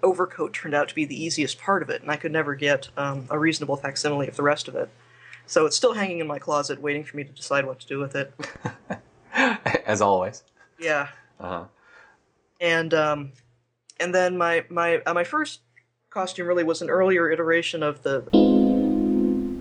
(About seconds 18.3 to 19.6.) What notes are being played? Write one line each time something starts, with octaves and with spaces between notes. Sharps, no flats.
G#3 B3 C4 D#4 F4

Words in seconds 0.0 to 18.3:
overcoat turned out to be the easiest part of it, and I could never get um, a reasonable facsimile of the rest of it. So it's still hanging in my closet, waiting for me to decide what to do with it. As always. Yeah. Uh huh. and um, and then my my uh, my first costume really was an earlier iteration of the